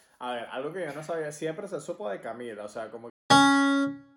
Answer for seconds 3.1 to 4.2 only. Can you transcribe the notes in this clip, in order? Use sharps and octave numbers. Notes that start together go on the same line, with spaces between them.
C#4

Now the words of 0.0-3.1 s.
a ver, algo que yo no sabía, siempre se supo de Camila, o sea, como